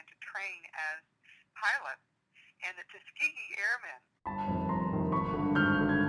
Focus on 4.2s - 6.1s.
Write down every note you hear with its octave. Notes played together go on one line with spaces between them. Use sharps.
G1 A5 B5
F2 C3 D#3
G1 A#5 C6
F2 C3 D#3
G#1 B5 C#6
G2 D3
G#1 F6 G6
G2 D3
G#6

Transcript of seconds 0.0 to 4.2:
men to train as pilots, and the Tuskegee Airmen,